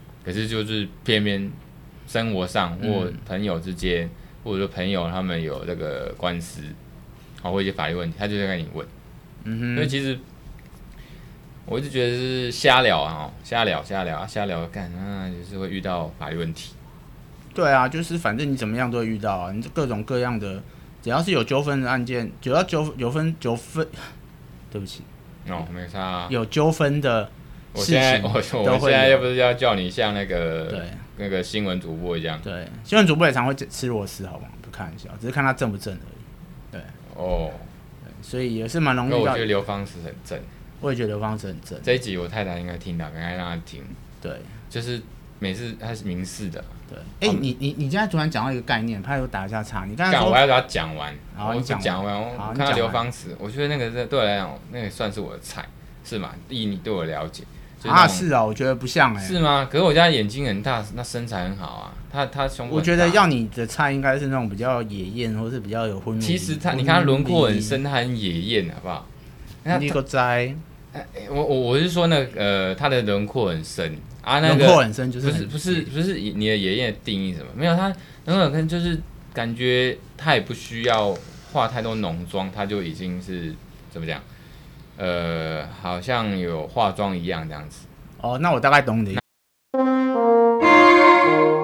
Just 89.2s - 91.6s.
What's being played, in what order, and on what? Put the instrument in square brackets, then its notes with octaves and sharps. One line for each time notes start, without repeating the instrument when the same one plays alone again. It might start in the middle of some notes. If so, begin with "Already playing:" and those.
[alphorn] C4
A#3
[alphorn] D#4 [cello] F4 C#5
[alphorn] D#3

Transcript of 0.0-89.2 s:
可是就是偏偏生活上或朋友之间，嗯、或者说朋友他们有这个官司，好或一些法律问题，他就在跟你问。嗯哼。所以其实我一直觉得是瞎聊啊，瞎聊瞎聊啊，瞎聊干啊，就是会遇到法律问题。对啊，就是反正你怎么样都会遇到啊，你各种各样的。只要是有纠纷的案件，只要纠有分纠纷，对不起，哦，没差、啊。有纠纷的事情，我现在我我现在又不是要叫你像那个对那个新闻主播一样，对，新闻主播也常会吃螺丝，好吗？不开玩笑，只是看他正不正而已。对，哦，对，所以也是蛮容易。我觉得刘芳是很正，我也觉得刘芳是很正。这一集我太太应该听到，应该让她听。对，就是每次她是明示的。哎、欸，你你你现在突然讲到一个概念，怕又打一下岔。你刚才说我要给他讲完，然后讲讲完，我看到刘芳慈，我觉得那个对我来讲，那个算是我的菜，是吗？第一，你对我了解啊？是啊，我觉得不像哎、欸，是吗？可是我家眼睛很大，那身材很好啊，他他胸部，我觉得要你的菜应该是那种比较野艳，或是比较有婚。其实他，你看他轮廓很深，他很野艳，好不好？你个在，我我我是说那个呃，他的轮廓很深。啊，那个不是不是不是你的爷爷的定义什么？没有他，很可能就是感觉他也不需要化太多浓妆，他就已经是怎么讲？呃，好像有化妆一样这样子。哦，那我大概懂你的意思。